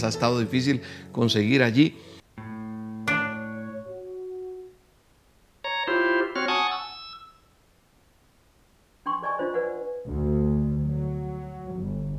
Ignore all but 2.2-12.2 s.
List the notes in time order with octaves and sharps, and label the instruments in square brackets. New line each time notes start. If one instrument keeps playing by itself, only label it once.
[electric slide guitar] A2
[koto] D4 [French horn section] C#5
[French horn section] F#4
[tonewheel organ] C#5 A#5
E4 F4 G4 C5
C4 F#4 C#5 F6
F#5 G#5 A5 C#6 D#6
E6
[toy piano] D4 G5 C6 C#6
G#4 D5 D#5 G#5 C#6
D4 F4 C5 D#5
B4 D5 F#5 G#5
[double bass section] D2
F#3
G1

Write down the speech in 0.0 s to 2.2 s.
Ha estado difícil conseguir allí.